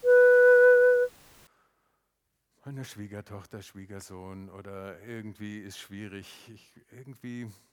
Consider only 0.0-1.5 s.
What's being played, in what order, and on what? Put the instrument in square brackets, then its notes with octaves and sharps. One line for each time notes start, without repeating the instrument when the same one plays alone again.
[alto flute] B4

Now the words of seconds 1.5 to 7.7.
meiner Schwiegertochter, Schwiegersohn oder irgendwie ist schwierig. Ich, irgendwie